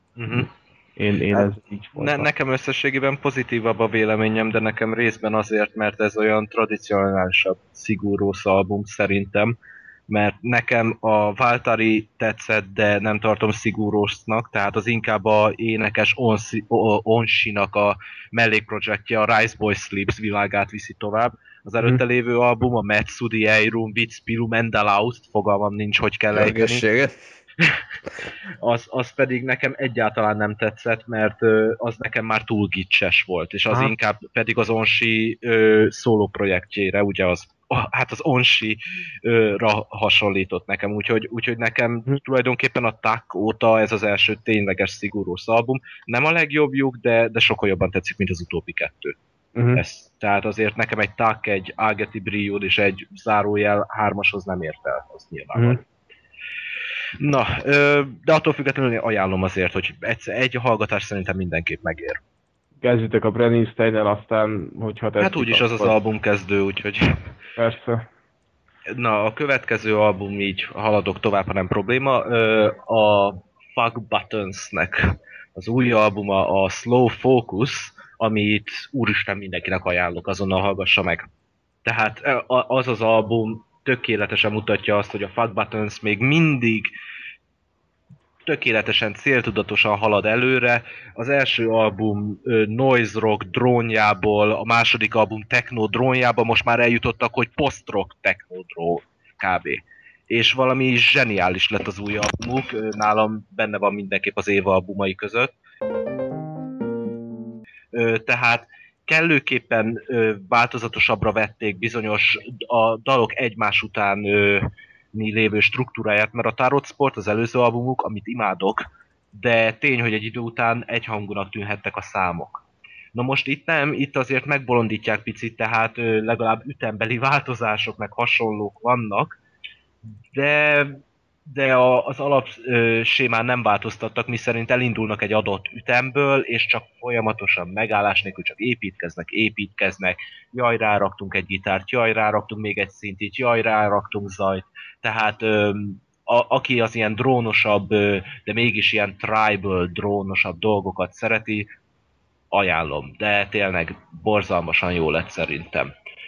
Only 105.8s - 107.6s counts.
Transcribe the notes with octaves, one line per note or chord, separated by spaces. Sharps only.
A3 C5
A#4
C5
C3 D5
C5
D#3
C4
A#2 A#4
A#2
A3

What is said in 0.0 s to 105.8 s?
Uh-huh. Én, én Hát, ez így Ne, voltam. nekem összességében pozitívabb a véleményem, de nekem részben azért, mert ez olyan tradicionálisabb Siguros album szerintem, mert nekem a Valtari tetszett, de nem tartom Sigurosnak, tehát az inkább a énekes Onsinak a mellékprojektje, a Rise Boy Sleeps világát viszi tovább. Az előtte lévő album, a Metsudi Eirum, Vitspiru Mendalaust, fogalmam nincs, hogy kell ejteni az, az pedig nekem egyáltalán nem tetszett, mert az nekem már túl gicses volt, és az Aha. inkább pedig az Onsi szóló projektjére, ugye az hát az Onsi-ra hasonlított nekem, úgyhogy, úgyhogy nekem Hm. tulajdonképpen a TAK óta ez az első tényleges szigorús album. Nem a legjobbjuk, de, de sokkal jobban tetszik, mint az utóbbi kettő. Uh-huh. Ez, tehát azért nekem egy TAK, egy Ageti Briod és egy zárójel hármashoz nem ért el, az nyilván Mhm. van. Na, de attól függetlenül ajánlom azért, hogy egyszer, egy hallgatás szerintem mindenképp megér. Kezdjétek a Brennistein-el, aztán, hogyha tetszik, Hát úgyis az az album kezdő, úgyhogy... Persze. Na, a következő album így haladok tovább, ha nem probléma. A Fuck Buttonsnek az új albuma a Slow Focus, amit úristen mindenkinek ajánlok, azonnal hallgassa meg. Tehát az az album tökéletesen mutatja azt, hogy a Fuck Buttons még mindig tökéletesen, céltudatosan halad előre. Az első album ö, noise rock drónjából, a második album techno drónjába most már eljutottak, hogy post-rock techno drón kb. És valami zseniális lett az új albumuk, nálam benne van mindenképp az éva albumai között.